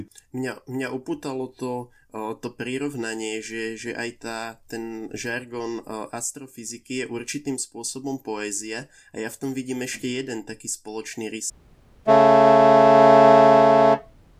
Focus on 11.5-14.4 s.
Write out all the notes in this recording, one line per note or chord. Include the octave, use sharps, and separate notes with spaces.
C#3 A3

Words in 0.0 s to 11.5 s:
Mňa, mňa upútalo to, to prirovnanie, že, že aj tá, ten žargon astrofyziky je určitým spôsobom poézia a ja v tom vidím ešte jeden taký spoločný rys